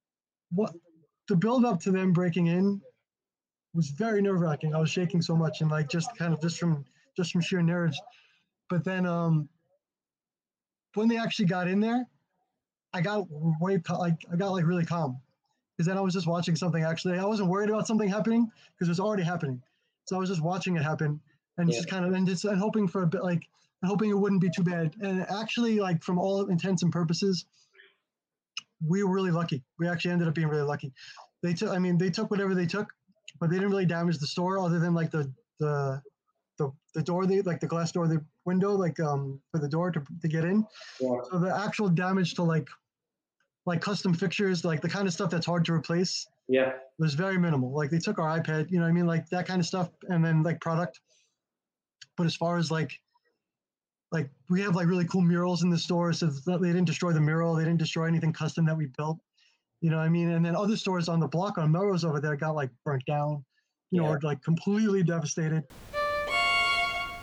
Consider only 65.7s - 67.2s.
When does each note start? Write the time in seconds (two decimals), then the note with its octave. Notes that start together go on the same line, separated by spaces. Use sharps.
65.94 D5
66.28 F5 C#6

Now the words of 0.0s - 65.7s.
what the build up to them breaking in was very nerve wracking. I was shaking so much and like just kind of just from just from sheer nerves. But then um, when they actually got in there, I got way like I got like really calm because then I was just watching something. Actually, I wasn't worried about something happening because it was already happening. So I was just watching it happen and Yeah. just kind of and just and hoping for a bit like hoping it wouldn't be too bad. And actually, like from all intents and purposes, we were really lucky. We actually ended up being really lucky. They took, I mean, they took whatever they took, but they didn't really damage the store other than like the the the, the door, they like the glass door, the window, like um for the door to, to get in. Yeah. So the actual damage to like like custom fixtures, like the kind of stuff that's hard to replace, Yeah. It was very minimal. Like they took our iPad, you know what I mean? Like that kind of stuff and then like product. But as far as like like we have like really cool murals in the store. So they didn't destroy the mural, they didn't destroy anything custom that we built. You know what I mean? And then other stores on the block on Melrose over there got like burnt down, you know, Yeah. or like completely devastated.